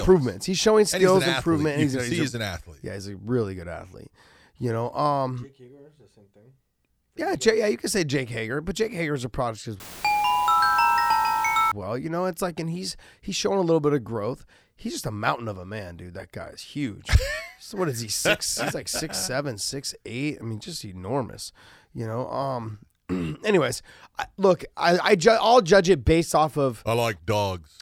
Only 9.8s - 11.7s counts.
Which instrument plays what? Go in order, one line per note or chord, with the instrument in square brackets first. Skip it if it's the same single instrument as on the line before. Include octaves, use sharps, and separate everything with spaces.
[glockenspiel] G#5
B5
E6
G6
A#5
A#6
A5
A5
C#7
E6